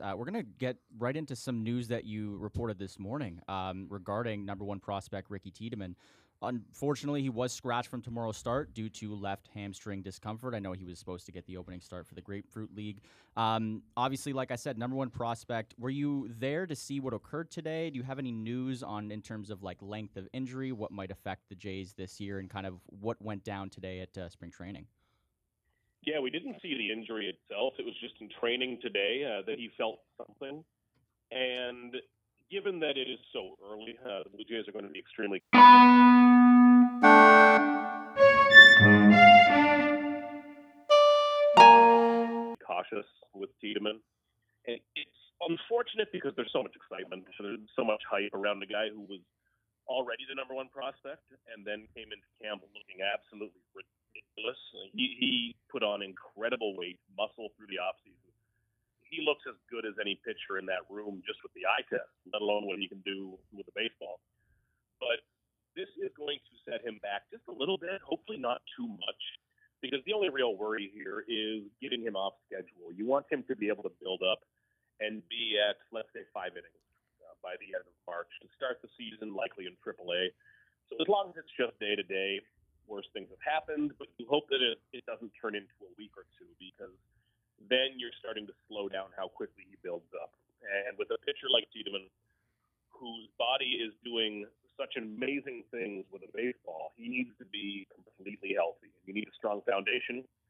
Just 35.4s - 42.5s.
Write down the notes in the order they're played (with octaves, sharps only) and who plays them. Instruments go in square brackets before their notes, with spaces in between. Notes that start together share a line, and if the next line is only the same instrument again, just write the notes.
[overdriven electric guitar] B3 B5
[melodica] A3 D4 F#5 G5
[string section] C#5
A6
G#2
F5
D4
[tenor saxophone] D5
[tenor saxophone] A#3 [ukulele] G#5 A#5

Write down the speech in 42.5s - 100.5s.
cautious with Tiedemann. And it's unfortunate because there's so much excitement, there's so much hype around a guy who was already the number one prospect and then came into camp looking absolutely ridiculous. He, he put on incredible weight, muscle through the offseason. He looks as good as any pitcher in that room just with the eye test, let alone what he can do with the baseball. But this is going to set him back just a little bit, hopefully not too much, because the only real worry here is getting him off schedule. You want him to be able to build up and be at, let's say, five innings uh, by the end of March to start the season, likely in AAA. So as long as it's just day to day, worse things have happened, but you hope that it, it doesn't turn into a week or two because then you're starting to slow down how quickly he builds up. And with a pitcher like Tiedemann, whose body is doing such amazing things with a baseball, he needs to be completely healthy. You need a strong foundation,